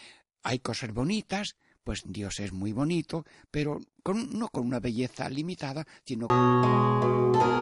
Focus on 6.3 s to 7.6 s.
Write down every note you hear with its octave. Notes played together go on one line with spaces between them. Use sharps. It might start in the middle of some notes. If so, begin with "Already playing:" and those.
Already playing: B2 C#5 D#5
G#3
B2
A4
B2 G#4 A#4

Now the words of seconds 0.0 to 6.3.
Hay cosas bonitas, pues Dios es muy bonito, pero no con una belleza limitada, sino